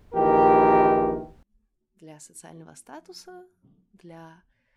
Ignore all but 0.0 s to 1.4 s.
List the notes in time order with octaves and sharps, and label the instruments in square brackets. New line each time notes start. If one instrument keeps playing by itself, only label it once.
[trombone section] A#1 D#3 E3 G4 A#4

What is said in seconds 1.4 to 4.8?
для социального статуса, для